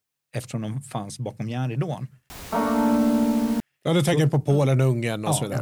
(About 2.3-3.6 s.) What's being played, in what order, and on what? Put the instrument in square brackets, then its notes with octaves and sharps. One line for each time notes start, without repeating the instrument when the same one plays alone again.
[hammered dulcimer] A3 A#3 D4